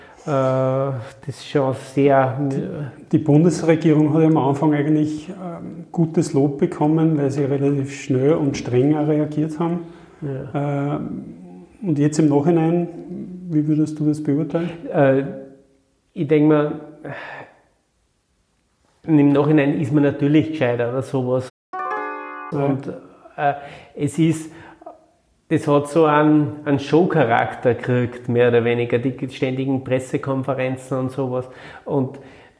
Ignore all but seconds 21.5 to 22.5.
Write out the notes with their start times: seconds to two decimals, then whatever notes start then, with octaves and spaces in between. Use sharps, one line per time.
21.73 F#4
21.79 D5
21.85 C5
21.91 G#4
21.96 D4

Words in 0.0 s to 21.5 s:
das ist schon sehr. Die Bundesregierung hat am Anfang eigentlich ähm, gutes Lob bekommen, weil sie relativ schnell und strenger reagiert haben. Ja. Ähm, und jetzt im Nachhinein, wie würdest du das beurteilen? Äh, ich denke mal, im Nachhinein ist man natürlich gescheiter oder sowas.